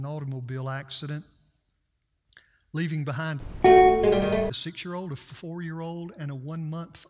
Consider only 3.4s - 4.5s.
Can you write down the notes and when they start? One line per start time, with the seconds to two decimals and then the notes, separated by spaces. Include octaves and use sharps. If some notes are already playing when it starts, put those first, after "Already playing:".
3.64 A3 F#4
4.03 G#3
4.12 G3
4.22 D#3
4.32 A3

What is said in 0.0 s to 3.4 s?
automobile accident leaving behind